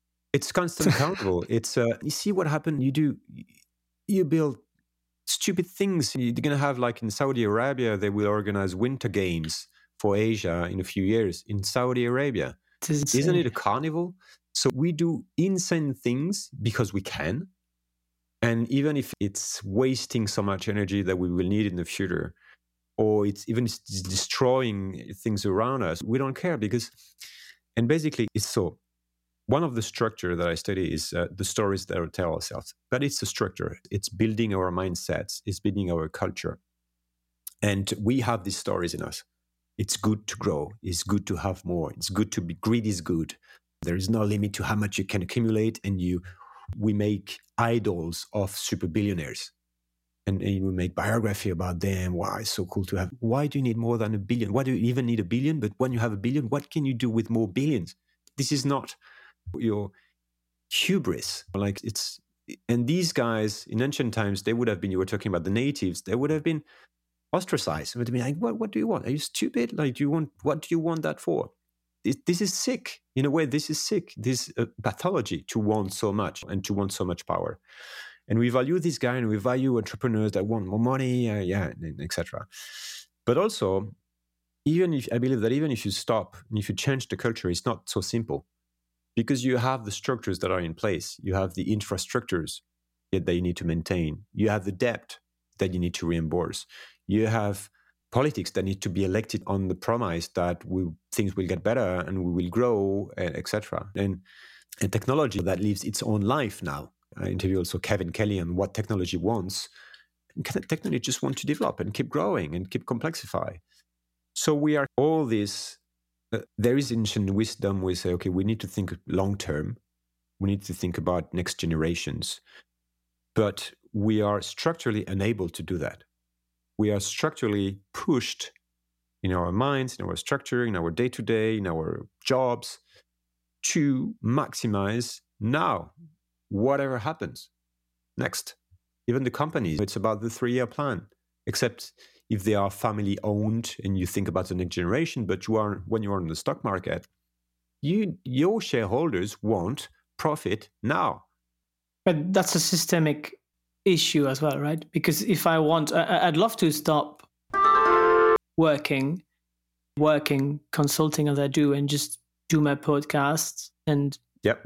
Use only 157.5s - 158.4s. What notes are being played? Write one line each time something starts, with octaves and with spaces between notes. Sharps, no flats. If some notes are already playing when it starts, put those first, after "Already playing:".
G4
A4
C5
F4